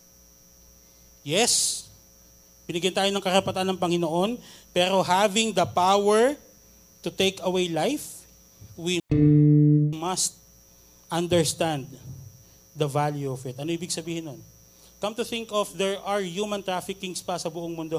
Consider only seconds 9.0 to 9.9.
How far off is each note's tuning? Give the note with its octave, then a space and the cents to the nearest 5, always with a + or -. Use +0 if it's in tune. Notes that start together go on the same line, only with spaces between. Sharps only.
D3 +20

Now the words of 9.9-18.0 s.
must understand the value of it. Ano ibig sabihin nun? come to think of, there are human traffickings pa sa buong mundo